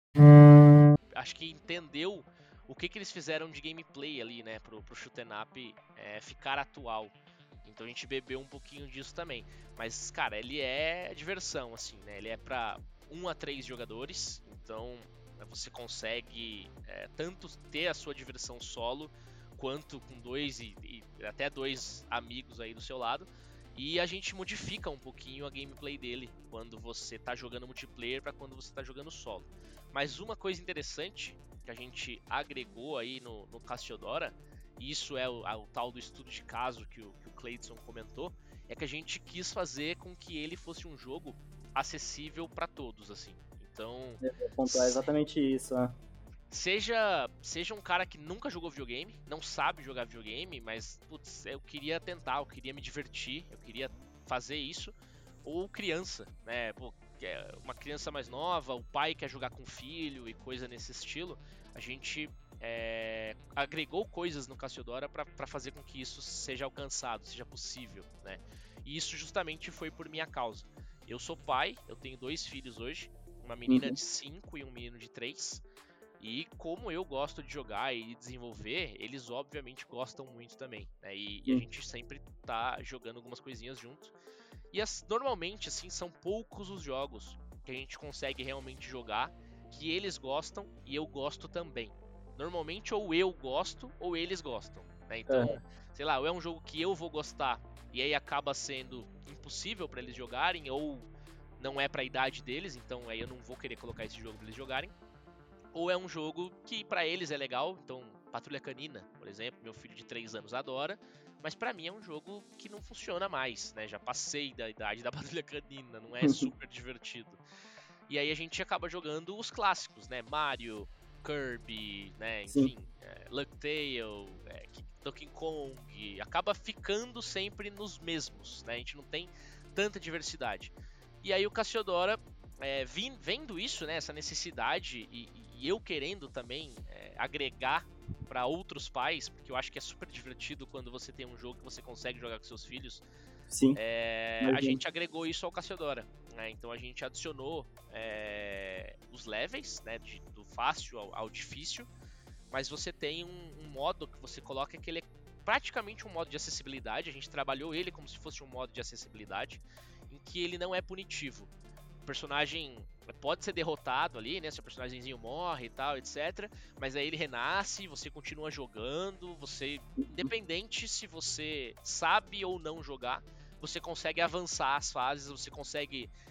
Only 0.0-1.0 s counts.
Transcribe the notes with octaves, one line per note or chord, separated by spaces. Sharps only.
D3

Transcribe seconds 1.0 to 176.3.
acho que entendeu o que, que eles fizeram de gameplay ali, né, pro, pro shoot'em up é, ficar atual. Então a gente bebeu um pouquinho disso também. Mas, cara, ele é diversão, assim, né? Ele é pra 1 a 3 jogadores. Então você consegue é, tanto ter a sua diversão solo, quanto com dois e, e, até dois amigos aí do seu lado. E a gente modifica um pouquinho a gameplay dele quando você está jogando multiplayer para quando você está jogando solo. Mas uma coisa interessante que a gente agregou aí no, no Cassiodora, e isso é o, o, tal do estudo de caso que o, que o Clayton comentou, é que a gente quis fazer com que ele fosse um jogo acessível para todos, assim. Então. É, exatamente isso, né? Seja, seja um cara que nunca jogou videogame, não sabe jogar videogame, mas putz, eu queria tentar, eu queria me divertir, eu queria fazer isso. Ou criança, né? Pô, é uma criança mais nova, o pai quer jogar com o filho e coisa nesse estilo. A gente é, agregou coisas no Cassiodora para fazer com que isso seja alcançado, seja possível, né? E isso justamente foi por minha causa. Eu sou pai, eu tenho dois filhos hoje, uma menina uhum. de 5 e um menino de 3. E como eu gosto de jogar e desenvolver, eles obviamente gostam muito também. Né? E, e, a hum. gente sempre tá jogando algumas coisinhas juntos. E as, normalmente, assim, são poucos os jogos que a gente consegue realmente jogar que eles gostam e eu gosto também. Normalmente, ou eu gosto ou eles gostam. Né? Então, é. sei lá, ou é um jogo que eu vou gostar e aí acaba sendo impossível para eles jogarem, ou não é para a idade deles, então aí eu não vou querer colocar esse jogo para eles jogarem ou é um jogo que para eles é legal, então Patrulha Canina, por exemplo, meu filho de 3 anos adora, mas para mim é um jogo que não funciona mais, né? Já passei da idade da Patrulha Canina, não é super divertido. E aí a gente acaba jogando os clássicos, né? Mario, Kirby, né? Enfim, é, Lucktail, é, Donkey Kong, acaba ficando sempre nos mesmos, né? A gente não tem tanta diversidade. E aí o Cassiodora é, vendo isso, né, essa necessidade e, e eu querendo também é, agregar para outros pais, porque eu acho que é super divertido quando você tem um jogo que você consegue jogar com seus filhos. Sim. É, a gente agregou isso ao Cassiodora. Né? Então a gente adicionou é, os levels, né, de, do fácil ao, ao, difícil, mas você tem um, um modo que você coloca que ele é praticamente um modo de acessibilidade. A gente trabalhou ele como se fosse um modo de acessibilidade, em que ele não é punitivo o personagem pode ser derrotado ali, né? Seu personagemzinho morre e tal, etc. Mas aí ele renasce, você continua jogando, você. Independente se você sabe ou não jogar, você consegue avançar as fases, você consegue